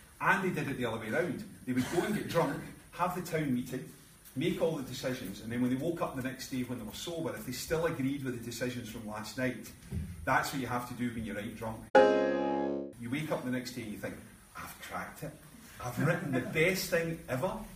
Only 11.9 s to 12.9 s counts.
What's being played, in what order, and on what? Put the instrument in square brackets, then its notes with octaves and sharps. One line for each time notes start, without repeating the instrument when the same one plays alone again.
[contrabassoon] C#2 [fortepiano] C4 D#5 [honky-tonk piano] G#4 [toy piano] C5